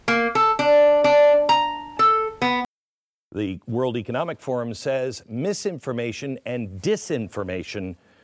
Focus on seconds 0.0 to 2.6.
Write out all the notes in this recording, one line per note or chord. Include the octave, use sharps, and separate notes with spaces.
A#3
A4
D4
D4
A#5
A4
B3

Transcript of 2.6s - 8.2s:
The World Economic Forum says misinformation and disinformation